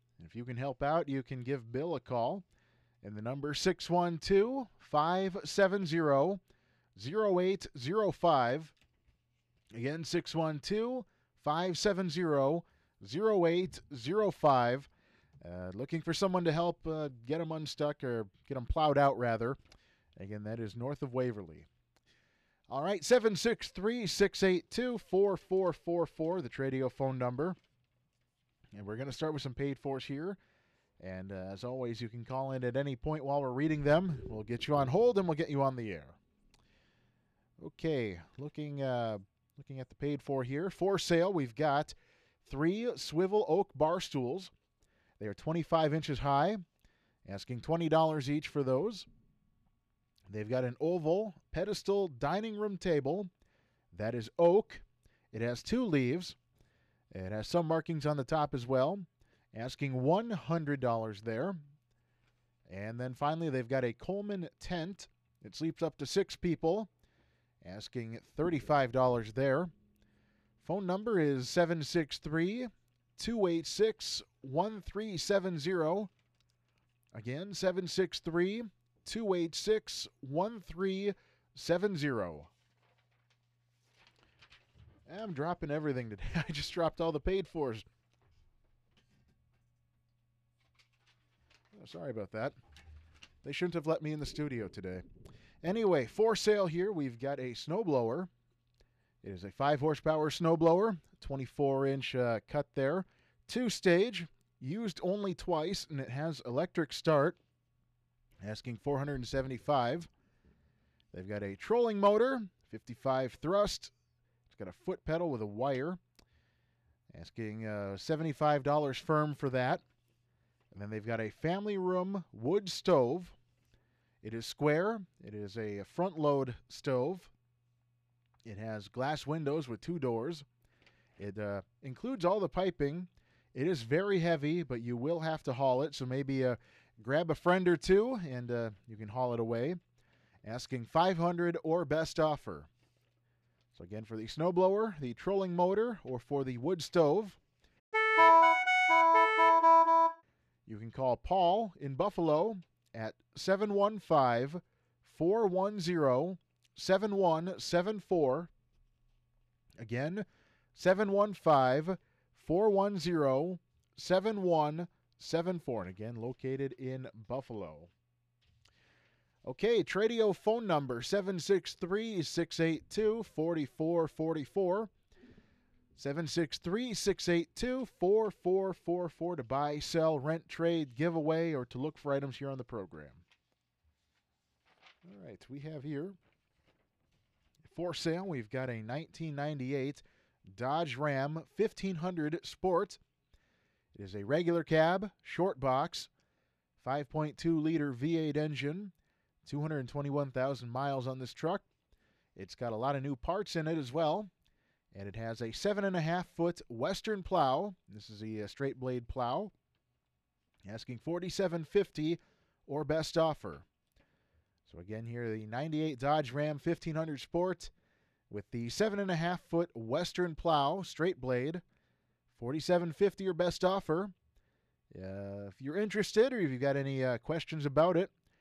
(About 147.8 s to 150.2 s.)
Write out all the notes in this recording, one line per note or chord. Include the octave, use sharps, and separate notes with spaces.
A4
E4
F#5
F#5
E4
A4
E4
E4
E4